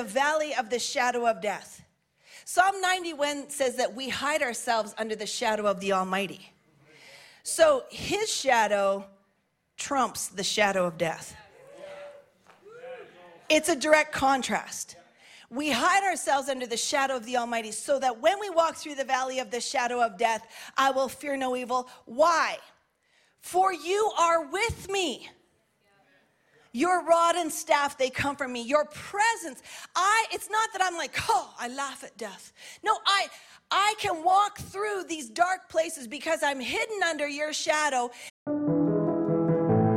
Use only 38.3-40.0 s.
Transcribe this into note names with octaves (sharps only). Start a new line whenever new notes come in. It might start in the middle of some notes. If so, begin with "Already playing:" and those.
D4
E3
G#3
E4
E3
E3
A2